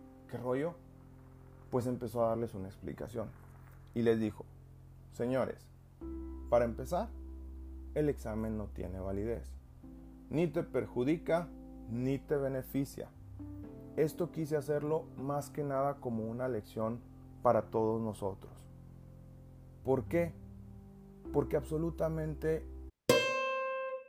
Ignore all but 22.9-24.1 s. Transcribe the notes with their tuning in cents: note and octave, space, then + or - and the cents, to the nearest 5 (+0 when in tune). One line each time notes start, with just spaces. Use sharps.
C5 +15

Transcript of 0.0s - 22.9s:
¿qué rollo? Pues empezó a darles una explicación y les dijo, señores, para empezar, el examen no tiene validez, ni te perjudica ni te beneficia esto quise hacerlo más que nada como una lección para todos nosotros. ¿Por qué? Porque absolutamente